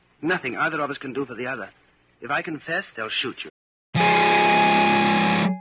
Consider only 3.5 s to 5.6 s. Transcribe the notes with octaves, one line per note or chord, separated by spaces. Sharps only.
F3 G#3 G#5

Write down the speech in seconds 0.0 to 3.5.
nothing either of us can do for the other. If I confess, they'll shoot you.